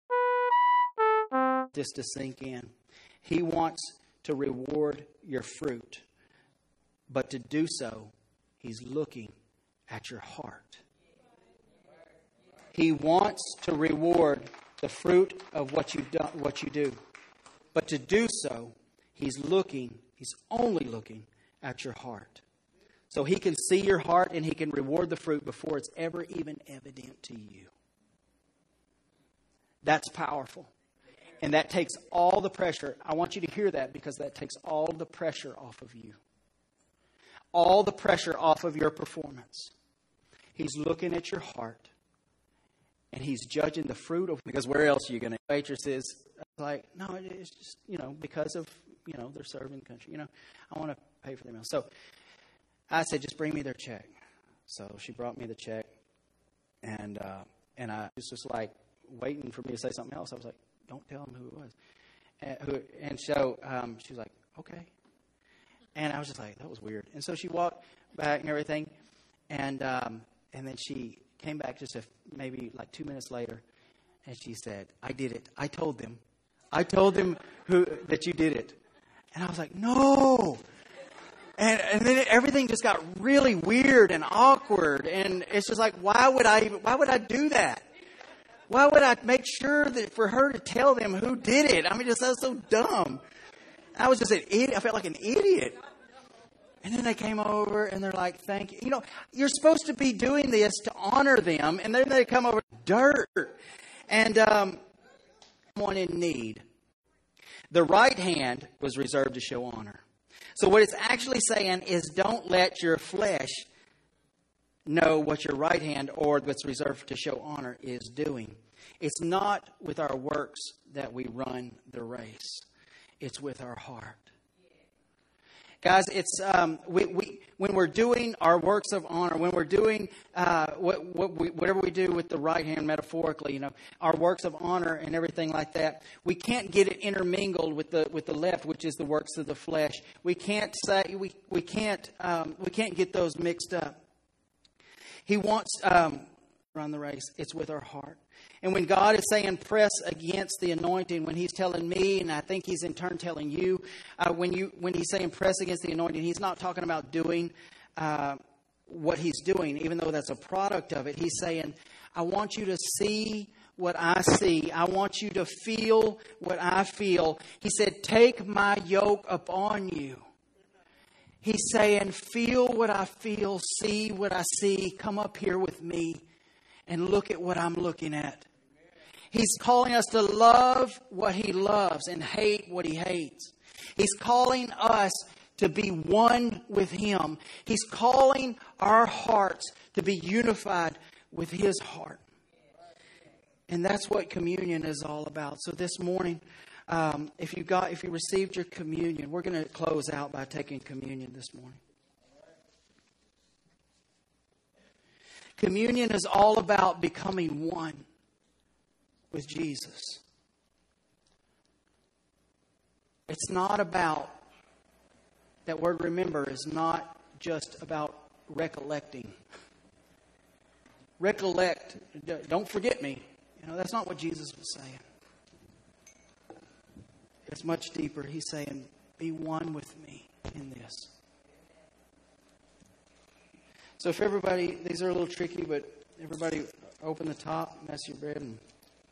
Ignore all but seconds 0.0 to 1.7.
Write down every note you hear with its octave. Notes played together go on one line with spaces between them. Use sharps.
B4
B5
A4
C4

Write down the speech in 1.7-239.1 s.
this to sink in. He wants to reward your fruit. But to do so, he's looking at your heart. He wants to reward the fruit of what you do, what you do. But to do so, he's looking, he's only looking at your heart. So he can see your heart and he can reward the fruit before it's ever even evident to you. That's powerful. And that takes all the pressure. I want you to hear that because that takes all the pressure off of you. All the pressure off of your performance. He's looking at your heart and he's judging the fruit of because where else are you going to waitresses like no it's just you know because of you know they're serving the country you know i want to pay for their meal so I said, just bring me their check. So she brought me the check, and uh, and I was just like waiting for me to say something else. I was like, don't tell them who it was. And, who, and so um, she was like, okay. And I was just like, that was weird. And so she walked back and everything, and um, and then she came back just a, maybe like two minutes later, and she said, I did it. I told them. I told them who that you did it. And I was like, no. And, and then everything just got really weird and awkward. And it's just like, why would I, why would I do that? Why would I make sure that for her to tell them who did it? I mean, just that's so dumb. I was just an idiot. I felt like an idiot. And then they came over and they're like, thank you. You know, you're supposed to be doing this to honor them. And then they come over, dirt. And, um, one in need. The right hand was reserved to show honor. So, what it's actually saying is don't let your flesh know what your right hand or what's reserved to show honor is doing. It's not with our works that we run the race, it's with our heart. Guys, it's um, we, we when we're doing our works of honor, when we're doing uh, what, what we, whatever we do with the right hand metaphorically, you know, our works of honor and everything like that, we can't get it intermingled with the with the left, which is the works of the flesh. We can't say we we can't um, we can't get those mixed up. He wants um, run the race. It's with our heart. And when God is saying press against the anointing, when He's telling me, and I think He's in turn telling you, uh, when you when He's saying press against the anointing, He's not talking about doing uh, what He's doing, even though that's a product of it. He's saying, I want you to see what I see. I want you to feel what I feel. He said, Take my yoke upon you. He's saying, Feel what I feel, see what I see, come up here with me and look at what I'm looking at. He's calling us to love what He loves and hate what He hates. He's calling us to be one with Him. He's calling our hearts to be unified with His heart. And that's what communion is all about. So this morning, um, if you got, if you received your communion, we're going to close out by taking communion this morning. Communion is all about becoming one with Jesus. It's not about, that word remember is not just about recollecting. Recollect, don't forget me. You know, that's not what Jesus was saying. It's much deeper. He's saying, Be one with me in this. So, if everybody, these are a little tricky, but everybody open the top, and that's your bread, and